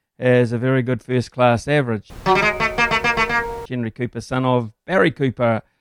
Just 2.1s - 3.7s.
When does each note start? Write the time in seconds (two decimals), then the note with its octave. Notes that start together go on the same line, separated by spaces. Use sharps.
2.26 F#3
2.35 G3
2.42 G#3
2.60 A3
2.78 A#3
2.91 A3
3.04 A#3
3.17 A3
3.29 A#3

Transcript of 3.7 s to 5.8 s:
Henry Cooper, son of Barry Cooper,